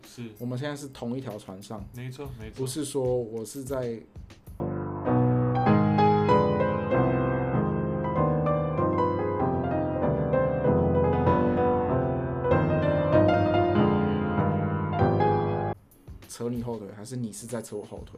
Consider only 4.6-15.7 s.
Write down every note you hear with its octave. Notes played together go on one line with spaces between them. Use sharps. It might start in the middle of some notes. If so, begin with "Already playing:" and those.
Already playing: G1 G2 D3 F3
B1 B2 B3 D#4
G5
G#2 D#3 G#3 G#4 G#5
G#4 G#5
F2 D3 G#3 D4 B4 B5
C5 C6
C2 C3 F3 B3 C5 C6
F2 D#3 G#3
B5
D#2 D#3 B3 D4 C5 C6
D5 D6
G2 F3 C4 D#4 C5 C6
C6
B4 B5
G#4 G#5
G1 F2 C3 G4 G5
F5
D#4 D#5
C5
D2 C3 D#3 G3 B3 D4 D5
C4 C5
F1 F2 C3 D#3 G#3 B3 B4
B4
G#4
B3 B4
G1 G2 F3 B3 D4 B4
B3 B4
D2 C3 F3 C4
B4
G1 F2 D#3 C4 C5
D#5
D4 D5
G#1 G2 F3 D#4 D#5
F5
D#4 D#5
D#5
F4 F5
F2 D3 G#3
G2 D#3 G#3
F5
G#1 G#2 F3 B3 G4 G5
G#4 G#5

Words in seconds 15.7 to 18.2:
扯你后腿，还是你是在扯我后腿？